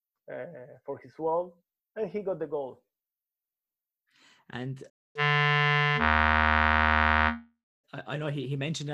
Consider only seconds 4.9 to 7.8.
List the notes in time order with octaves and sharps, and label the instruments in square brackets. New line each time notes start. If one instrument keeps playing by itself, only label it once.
[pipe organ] D3
D#2